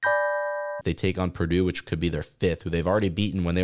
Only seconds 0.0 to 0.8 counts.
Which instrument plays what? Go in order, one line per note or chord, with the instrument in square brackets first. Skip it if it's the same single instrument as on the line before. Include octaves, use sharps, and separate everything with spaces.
[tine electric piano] D5 G#5 B5 G6 A#6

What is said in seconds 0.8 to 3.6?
They take on Purdue, which could be their fifth, who they've already beaten when they